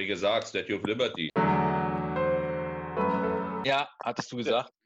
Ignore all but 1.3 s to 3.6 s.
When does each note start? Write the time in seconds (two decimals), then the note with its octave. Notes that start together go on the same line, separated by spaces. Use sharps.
1.36 E2 D3 F#3 A3
2.16 C5
2.97 F#2 F#3 A3 B4
3.14 B4
3.23 A4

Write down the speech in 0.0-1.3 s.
ich gesagt, Statue of Liberty.